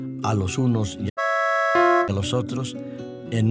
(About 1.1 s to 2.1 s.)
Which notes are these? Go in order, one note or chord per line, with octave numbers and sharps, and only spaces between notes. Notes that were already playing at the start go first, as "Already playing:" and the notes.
C#5 E5
F4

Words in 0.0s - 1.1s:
a los unos y